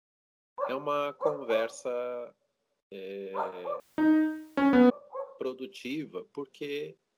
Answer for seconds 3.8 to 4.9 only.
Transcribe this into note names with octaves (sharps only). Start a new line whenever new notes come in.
D#4
C#4
B3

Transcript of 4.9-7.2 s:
produtiva, porque